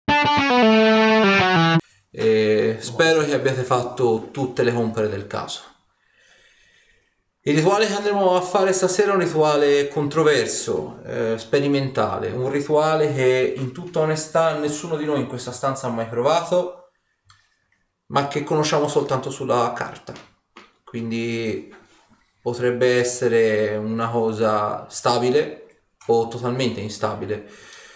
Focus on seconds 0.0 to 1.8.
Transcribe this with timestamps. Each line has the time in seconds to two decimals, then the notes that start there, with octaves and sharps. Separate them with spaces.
0.09 D4
0.25 D4
0.38 C#4
0.50 B3
0.62 A3
1.23 G3
1.39 F#3
1.56 E3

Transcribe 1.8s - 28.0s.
Eh, spero che abbiate fatto tutte le compere del caso. Il rituale che andremo a fare stasera è un rituale controverso, eh, sperimentale, un rituale che in tutta onestà nessuno di noi in questa stanza ha mai provato, ma che conosciamo soltanto sulla carta. Quindi potrebbe essere una cosa stabile o totalmente instabile.